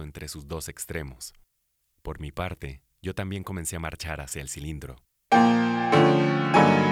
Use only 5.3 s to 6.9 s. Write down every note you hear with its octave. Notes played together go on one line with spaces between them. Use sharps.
A#2 F3 A#3 G5
D3 F3 A3 C#4
G2 D3 F#3 A#3 D#4 G#5